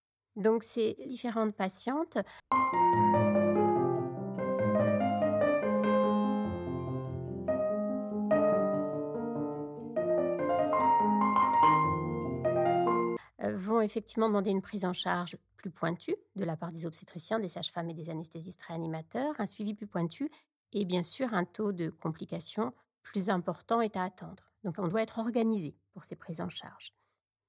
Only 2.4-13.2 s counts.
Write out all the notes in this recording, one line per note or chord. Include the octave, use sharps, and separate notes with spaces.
C4 C6
F3 A#5
G#2 A#5
G#2 D5
F3 D5
F3 G#4
C3 G4
C3
G3
G3 C5
G#2 C5
D#5
G#2 D5
C4 F5
D3 D#5
D3 D5
G#3 C5
G#3 C5
G#3
C4
F2
C3
C3
F2
G3
C4 D#5
G#3
C4
G#3
D3 D#5
G3
D3
D3
A#3
D3
D3
A#3
F3 D#5
D#5
C4 D5
D3 C5
F5
D3 D#5
C6
C4 A#5
G#3 A#5
C4 C6
C6
C4 A#5
A#5
D#3 C6
F2
A#3
C3
F3 D#5
G5
F3 F5
A#3 C6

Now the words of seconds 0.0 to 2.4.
Donc ces différentes patientes